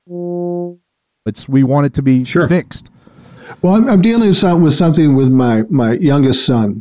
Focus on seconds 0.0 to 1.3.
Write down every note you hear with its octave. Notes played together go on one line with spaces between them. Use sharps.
F3